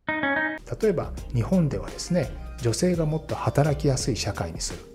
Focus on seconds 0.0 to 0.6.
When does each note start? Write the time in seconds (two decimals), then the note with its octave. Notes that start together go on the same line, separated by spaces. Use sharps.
0.09 D#4
0.23 C#4
0.36 D#4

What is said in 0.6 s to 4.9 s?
例えば日本ではですね女性がもっと働きやすい社会にする。